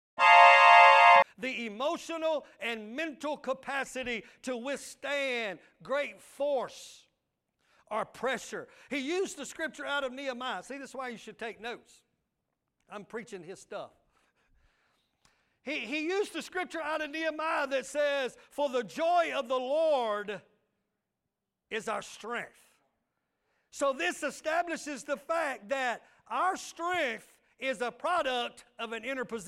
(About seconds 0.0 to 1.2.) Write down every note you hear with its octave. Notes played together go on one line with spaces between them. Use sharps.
C#5 D#5 F5 A5 A#5 C6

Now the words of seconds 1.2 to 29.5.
The emotional and mental capacity to withstand great force or pressure. He used the scripture out of Nehemiah. See, this is why you should take notes. I'm preaching his stuff. He, he used the scripture out of Nehemiah that says, For the joy of the Lord is our strength. So this establishes the fact that our strength is a product of an inner